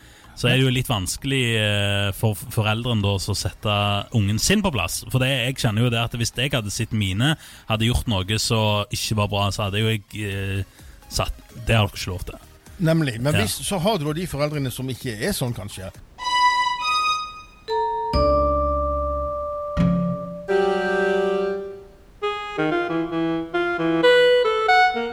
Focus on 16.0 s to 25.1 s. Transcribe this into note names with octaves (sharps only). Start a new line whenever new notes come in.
B5
D#6
A4 A#5
C#2 D4 D5 D6
C#3 F3
F#3 G3 G4
G#4
D#3
F4
E3
E3
F4
E3
B4
A4
F#5
A#3